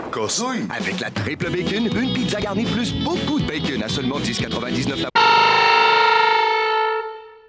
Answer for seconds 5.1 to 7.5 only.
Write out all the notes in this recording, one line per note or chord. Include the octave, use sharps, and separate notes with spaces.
A4 A#4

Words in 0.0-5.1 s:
Cossouille? Avec la triple bacon, une pizza garnie plus beaucoup de bacon à seulement 10,99 la